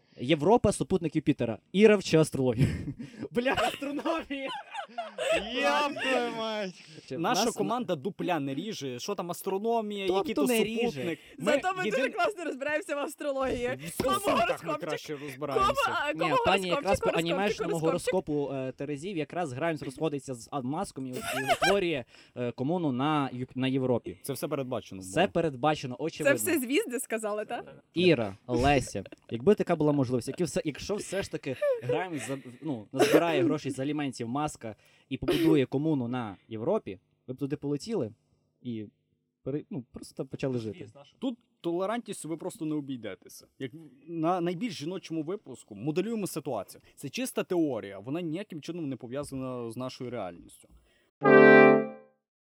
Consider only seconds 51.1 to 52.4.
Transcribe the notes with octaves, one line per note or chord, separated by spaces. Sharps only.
D3 A3 C4 G4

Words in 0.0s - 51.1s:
Європа, супутник Юпітера. Іра вчи астрологію. Бля, астрономія! Мать. Наша Нас- команда дупля не ріже. Що там астрономія, Тобто який то не ріже. супутник. зато ми єдин- дуже класно розбираємося в астрології. В Кому стосунках ми гороскопчик? краще Кому, розбираємося. а, Ні, кому гороскопчик, якраз по гороскопчик, анімешному гороскопчик? гороскопу е, Терезів якраз Граймс розходиться з маском і і утворює е, комуну на, Ю- на Європі. Це все передбачено. Все було. передбачено, Це очевидно. все звізди сказали, так? Іра, Леся, якби така була можливість, які все, якщо все ж таки Граймс за, ну, назбирає гроші з аліментів маска і побудує комуну на Європі, ви б туди полетіли і пере, ну, просто почали жити. Тут толерантністю ви просто не обійдетеся. Як на найбільш жіночому випуску моделюємо ситуацію. Це чиста теорія, вона ніяким чином не пов'язана з нашою реальністю.